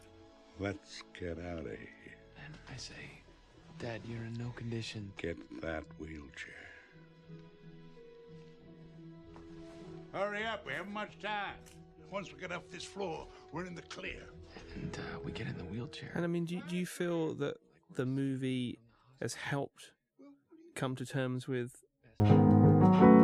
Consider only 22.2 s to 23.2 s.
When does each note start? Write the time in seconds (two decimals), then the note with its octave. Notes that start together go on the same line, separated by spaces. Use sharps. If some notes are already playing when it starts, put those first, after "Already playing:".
Already playing: G#2
22.30 D#3 G#3 B3
22.47 G#2
22.63 D#3 G#3 B3
22.81 F#3
22.98 A3 C#4 F#4 B4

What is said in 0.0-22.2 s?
Let's get out of here. And I say, Dad, you're in no condition. Get that wheelchair. Hurry up, we haven't much time. Once we get off this floor, we're in the clear. And uh, we get in the wheelchair. And I mean, do you, do you feel that the movie has helped come to terms with